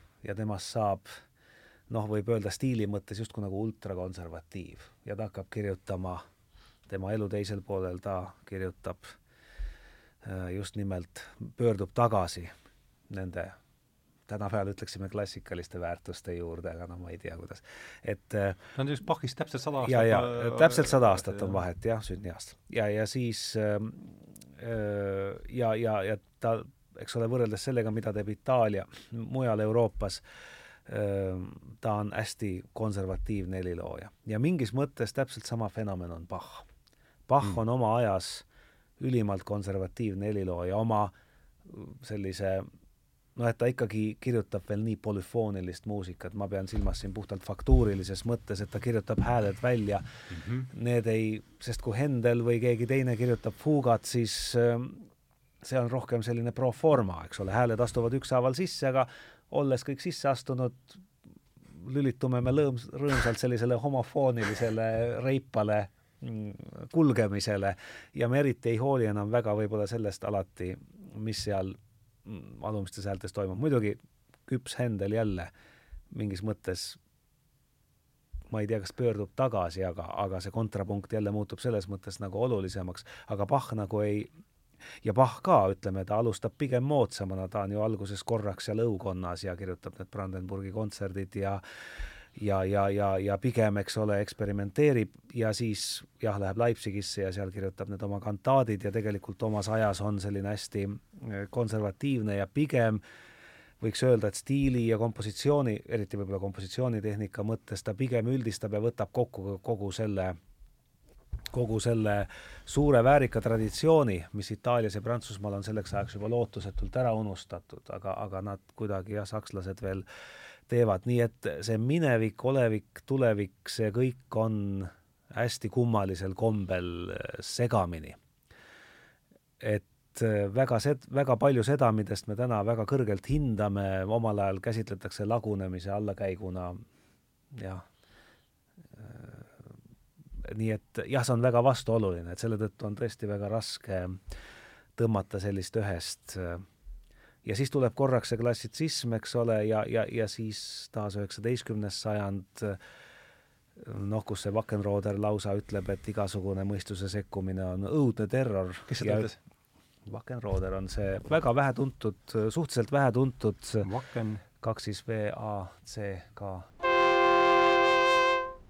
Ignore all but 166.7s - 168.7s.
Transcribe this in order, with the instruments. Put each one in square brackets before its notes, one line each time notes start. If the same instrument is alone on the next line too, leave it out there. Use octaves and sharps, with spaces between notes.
[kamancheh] F4 G4 [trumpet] C5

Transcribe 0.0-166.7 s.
ja temast saab noh, võib öelda stiili mõttes justkui nagu ultrakonservatiiv. Ja ta hakkab kirjutama tema elu teisel poolel ta kirjutab äh, just nimelt, pöördub tagasi nende tänapäeval ütleksime klassikaliste väärtuste juurde, aga no ma ei tea, kuidas, et äh, no on just Bachist täpselt sada aastat ja, ja täpselt sada aastat on vahet jah, sünniaast. ja, ja siis ähm, äh, ja, ja, ja ta, eks ole, võrreldes sellega, mida teeb Itaalia mujal Euroopas äh,, ta on hästi konservatiivne helilooja ja mingis mõttes täpselt sama fenomen on Bach Bach mm. on oma ajas ülimalt konservatiivne helilooja, oma sellise noh, et ta ikkagi kirjutab veel nii polüfoonilist muusikat, ma pean silmas siin puhtalt faktuurilises mõttes, et ta kirjutab hääled välja mm. -hmm. Need ei, sest kui Händel või keegi teine kirjutab fuugat, siis äh, see on rohkem selline pro forma, eks ole, hääled astuvad ükshaaval sisse, aga olles kõik sisse astunud, lülitume me lõõms, rõõmsalt sellisele homofoonilisele reipale mm, kulgemisele ja me eriti ei hooli enam väga võib-olla sellest alati, mis seal alumistes häältes toimub, muidugi küps Händel jälle mingis mõttes ma ei tea, kas pöördub tagasi, aga, aga see kontrapunkt jälle muutub selles mõttes nagu olulisemaks, aga Bach nagu ei, ja Bach ka, ütleme, ta alustab pigem moodsamana, ta on ju alguses korraks seal õukonnas ja kirjutab need Brandenburgi kontserdid ja ja, ja, ja, ja pigem, eks ole, eksperimenteerib ja siis jah, läheb Leipzigisse ja seal kirjutab need oma kantaadid ja tegelikult omas ajas on selline hästi äh, konservatiivne ja pigem võiks öelda, et stiili ja kompositsiooni, eriti võib-olla kompositsioonitehnika mõttes, ta pigem üldistab ja võtab kokku kogu selle kogu selle suure väärika traditsiooni, mis Itaalias ja Prantsusmaal on selleks ajaks juba lootusetult ära unustatud, aga, aga nad kuidagi jah, sakslased veel äh, teevad, nii et see minevik, olevik, tulevik, see kõik on hästi kummalisel kombel äh, segamini. et äh, väga sed-, väga palju seda, millest me täna väga kõrgelt hindame, omal ajal käsitletakse lagunemise allakäiguna, jah. Äh, nii et jah, see on väga vastuoluline, et selle tõttu on tõesti väga raske tõmmata sellist ühest äh, ja siis tuleb korraks see klassitsism, eks ole, ja, ja, ja siis taas üheksateistkümnes sajand noh, kus see Wackenroder lausa ütleb, et igasugune mõistuse sekkumine on õudne terror. kes seda ütles? Wackenroder on see väga vähetuntud, suhteliselt vähetuntud Wacken kaks siis V A C K